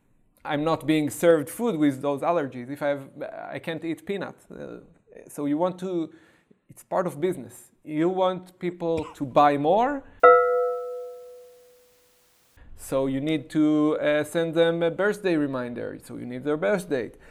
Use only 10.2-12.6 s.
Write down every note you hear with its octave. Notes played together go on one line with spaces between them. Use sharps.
B4 F5 E6